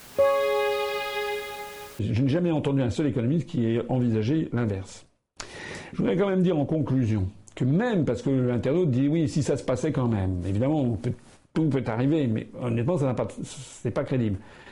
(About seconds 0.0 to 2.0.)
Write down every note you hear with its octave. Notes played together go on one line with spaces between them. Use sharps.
G#4 C#5